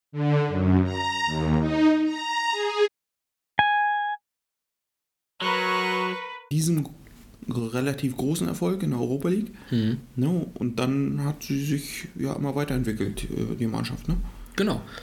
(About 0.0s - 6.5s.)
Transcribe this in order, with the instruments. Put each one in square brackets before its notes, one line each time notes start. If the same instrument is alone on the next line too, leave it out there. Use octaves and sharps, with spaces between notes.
[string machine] D3
F#2
A#5
D#2
D#4
A#5
G#4
[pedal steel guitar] G#5
[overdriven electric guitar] F#3 [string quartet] A#4 C#6 F#6 [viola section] B4